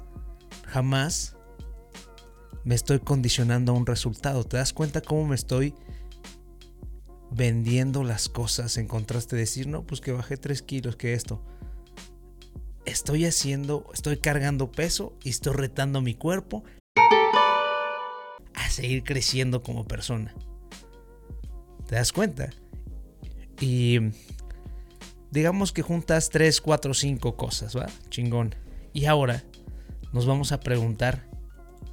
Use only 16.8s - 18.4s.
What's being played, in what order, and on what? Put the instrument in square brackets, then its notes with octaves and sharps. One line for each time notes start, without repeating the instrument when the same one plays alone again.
[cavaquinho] A#4 [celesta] A5 A#5 C#7
[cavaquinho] G4 A4
B4 D5